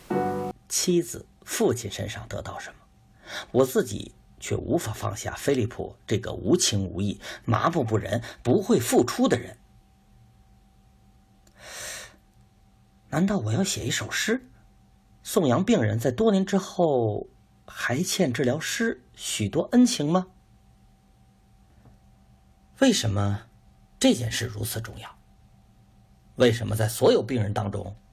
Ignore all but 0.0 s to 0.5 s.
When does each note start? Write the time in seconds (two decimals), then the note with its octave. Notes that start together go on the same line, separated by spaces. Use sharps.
0.10 G2 D3 F#3 B3 F#4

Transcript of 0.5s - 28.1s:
妻子、父亲身上得到什么，我自己却无法放下菲利普这个无情无义、麻木不仁、不会付出的人。难道我要写一首诗，颂扬病人在多年之后还欠治疗师许多恩情吗？为什么这件事如此重要？为什么在所有病人当中